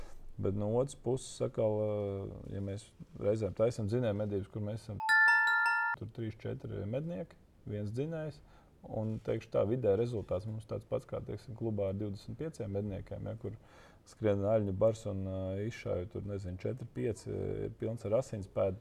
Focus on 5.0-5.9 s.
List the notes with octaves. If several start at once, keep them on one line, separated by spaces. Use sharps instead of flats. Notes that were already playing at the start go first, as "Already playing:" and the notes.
Already playing: A5
F6 A6
A#5
F6
A#5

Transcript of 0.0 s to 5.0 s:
Bet no otras puses, sakal, eh, ja mēs reizēm taisām dzinēju medības, kur mēs esam